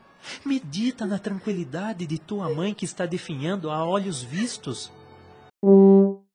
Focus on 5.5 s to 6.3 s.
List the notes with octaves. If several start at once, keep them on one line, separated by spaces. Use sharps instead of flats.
G3